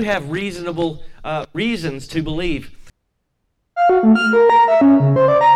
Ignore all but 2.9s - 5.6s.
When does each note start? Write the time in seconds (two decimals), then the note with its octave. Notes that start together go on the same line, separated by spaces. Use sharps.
3.76 F5
3.90 F#4
4.03 A3
4.15 F6
4.33 A#4
4.50 A#5
4.68 E5
4.81 C#4
5.00 C#3
5.16 C5
5.28 D5
5.41 A#5